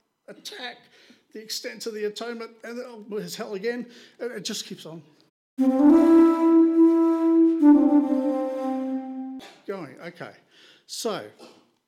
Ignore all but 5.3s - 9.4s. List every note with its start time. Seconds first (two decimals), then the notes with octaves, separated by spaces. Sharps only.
5.59 C4
5.69 C4
5.79 D4
5.90 E4
6.75 E4
7.60 D4
7.74 C4
7.88 D4
8.02 C4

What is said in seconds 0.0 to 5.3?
attack, the extent of the atonement, and oh, there's hell again. It, it just keeps on